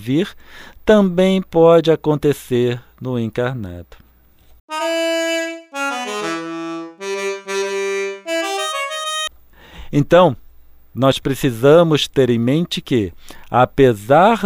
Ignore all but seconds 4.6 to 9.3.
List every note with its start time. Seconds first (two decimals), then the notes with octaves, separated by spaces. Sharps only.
4.71 D#4
4.80 E4
5.75 C#4
5.91 B3
6.06 G#3
6.22 E3
6.38 E3
7.00 G3
7.16 G3
7.48 G3
7.63 G3
8.27 E4
8.43 G4
8.58 D#5
8.73 C#5
8.90 D#5
9.05 D#5